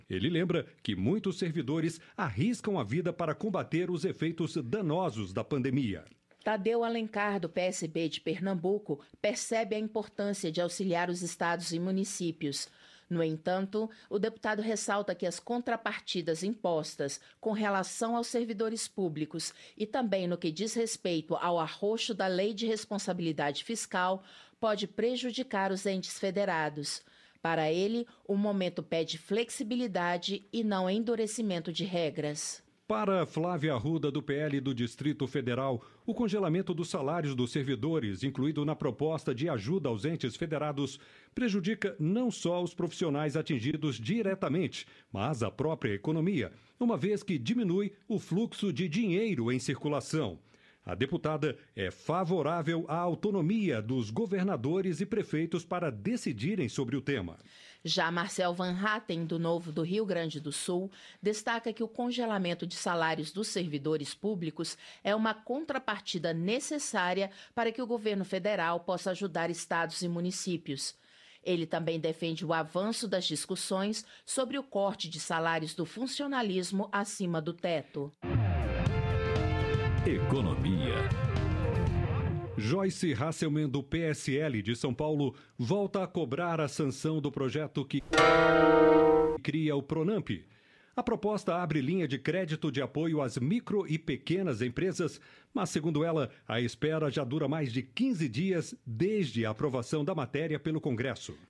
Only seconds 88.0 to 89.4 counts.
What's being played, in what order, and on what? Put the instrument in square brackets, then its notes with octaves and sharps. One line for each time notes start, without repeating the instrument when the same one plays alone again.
[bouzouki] D#3 E3 [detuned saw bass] D#4 [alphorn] E4 [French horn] A#4